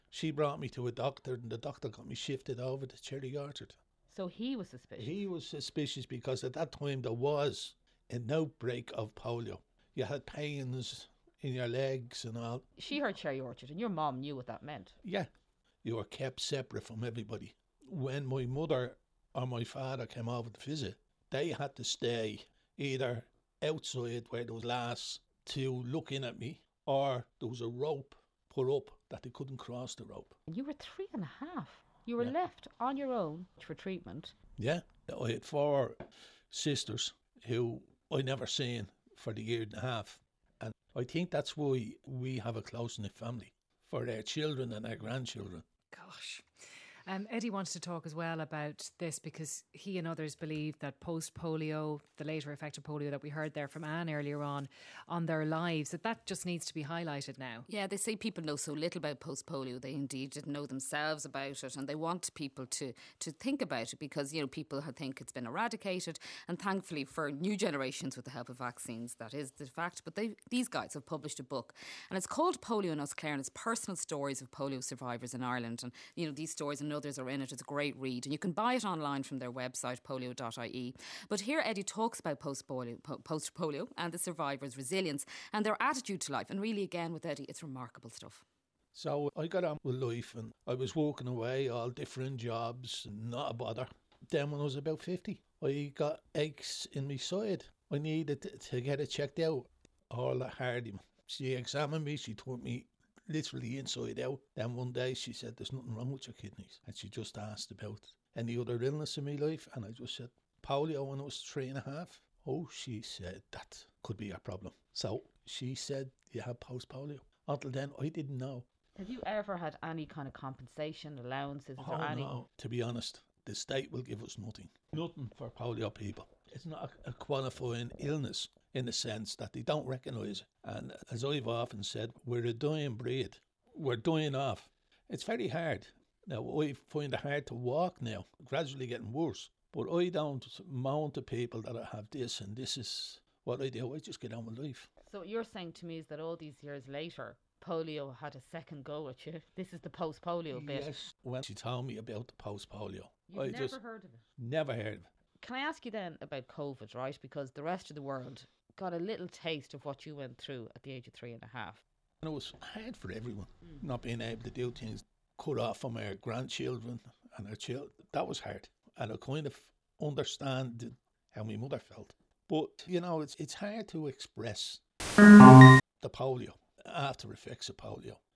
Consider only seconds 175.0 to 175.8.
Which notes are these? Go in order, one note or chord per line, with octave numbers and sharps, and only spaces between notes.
G#3
C3
A#6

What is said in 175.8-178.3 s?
the polio, after effects of polio.